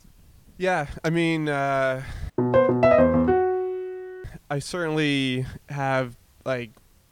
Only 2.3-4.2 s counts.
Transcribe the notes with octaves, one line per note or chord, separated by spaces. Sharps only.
B2
B3 C5
B2
B3 E5
D#5
E2 C5
E2
F#4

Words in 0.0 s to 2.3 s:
Yeah, I mean, uh,